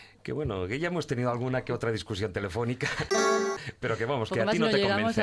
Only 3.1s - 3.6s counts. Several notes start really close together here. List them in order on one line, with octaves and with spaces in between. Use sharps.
G4 A3 C#4